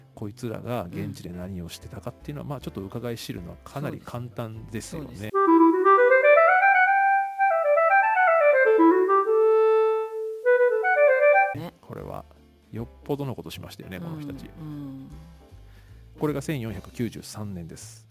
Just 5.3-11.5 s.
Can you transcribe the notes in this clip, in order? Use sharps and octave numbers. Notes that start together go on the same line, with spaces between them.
G4
E4
E4
F#4
G4
B4
C5
D5
E5
F#5
G5
F#5
G5
G5
E5
D5
E5
G5
A5
F#5
E5
D5
C5
A4
E4
F#4
G4
A4
B4
B4
A4
F#5
D5
C5
D5
G5